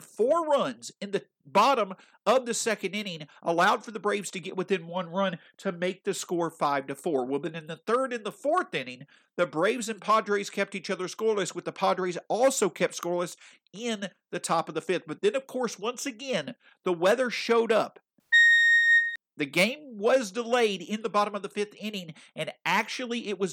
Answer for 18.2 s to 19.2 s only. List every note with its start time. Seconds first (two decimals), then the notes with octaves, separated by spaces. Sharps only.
18.32 A#6